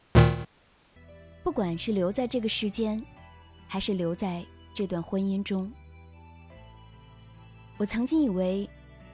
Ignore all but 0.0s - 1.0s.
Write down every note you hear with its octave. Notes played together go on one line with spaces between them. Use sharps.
D2 A#2 D#3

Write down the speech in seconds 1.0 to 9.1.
不管是留在这个世间，还是留在这段婚姻中，我曾经以为